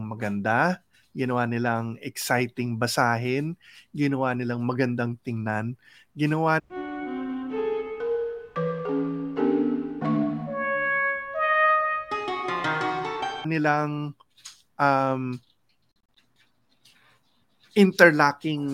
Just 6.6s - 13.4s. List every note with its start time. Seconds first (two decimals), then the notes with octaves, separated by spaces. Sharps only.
6.71 D4 F#4
7.04 C4
7.50 G#4 A4
8.00 A#4
8.56 E3 B4 D6
8.85 C#4 G#4
9.36 B3 C#4 D4 G4 A4 A#4
10.01 D#3 A3 A#3 D4 E5 C#6
10.48 C#5
11.35 D#5
12.11 G#4
12.28 F#4
12.48 F3
12.64 D#3
12.81 F#4
13.05 A4
13.22 G5